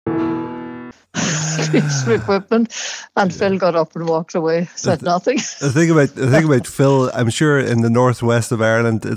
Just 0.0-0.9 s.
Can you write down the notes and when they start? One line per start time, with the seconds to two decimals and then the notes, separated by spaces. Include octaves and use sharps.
0.06 B2 E3